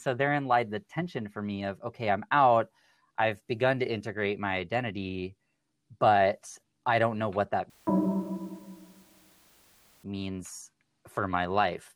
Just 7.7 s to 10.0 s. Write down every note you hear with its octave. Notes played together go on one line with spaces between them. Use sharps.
F#3 G3 D#4 E4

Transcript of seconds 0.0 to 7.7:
so therein lied the tension for me of, okay, I'm out. I've begun to integrate my identity, but I don't know what that